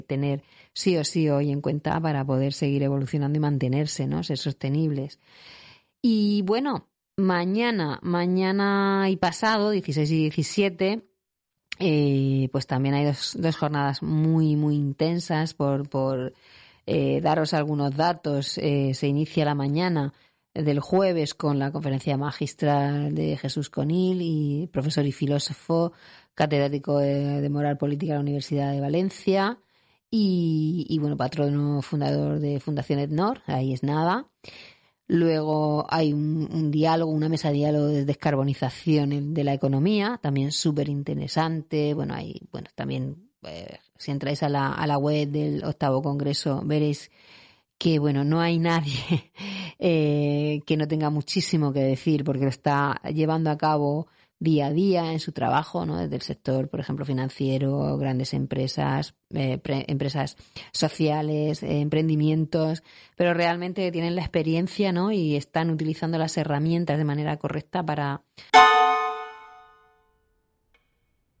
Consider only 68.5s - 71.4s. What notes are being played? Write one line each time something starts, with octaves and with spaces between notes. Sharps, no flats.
A4 F#5 C6 D#6